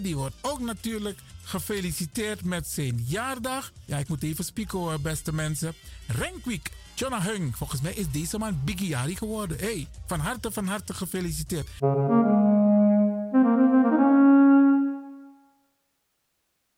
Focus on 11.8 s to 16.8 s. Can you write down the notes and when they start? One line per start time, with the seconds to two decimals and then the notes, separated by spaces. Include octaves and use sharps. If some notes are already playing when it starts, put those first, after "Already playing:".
11.82 C#3
11.95 C#3
12.09 A#3
12.22 G#3
13.33 C4
13.43 A#3
13.57 C4
13.72 C4
13.83 A#3
13.91 D#4
13.97 C#4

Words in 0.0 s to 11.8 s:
Die wordt ook natuurlijk gefeliciteerd met zijn jaardag. Ja, ik moet even spieken hoor, beste mensen. Renkwiek Jonah Hung, volgens mij is deze man Biggie geworden. Hey, van harte, van harte gefeliciteerd.